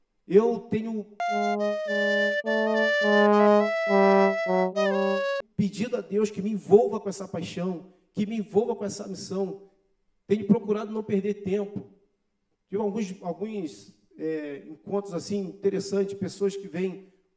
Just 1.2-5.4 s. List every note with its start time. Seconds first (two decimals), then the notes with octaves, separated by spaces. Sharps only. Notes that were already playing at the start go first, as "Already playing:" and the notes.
Already playing: F5
1.31 G#3
1.59 D#5
1.88 G#3 D5
2.46 A3 D5
2.67 D#5
2.74 D5
3.03 G#3
3.32 D#5
3.40 E5
3.47 D#5
3.60 E5
3.90 G3
4.47 F#3
4.75 G3 D#5
4.86 D5
4.91 C5
4.95 C#5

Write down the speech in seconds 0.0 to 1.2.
Eu tenho